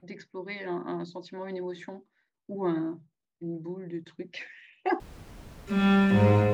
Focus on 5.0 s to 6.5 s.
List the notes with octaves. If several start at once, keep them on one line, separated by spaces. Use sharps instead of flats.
G3
G#2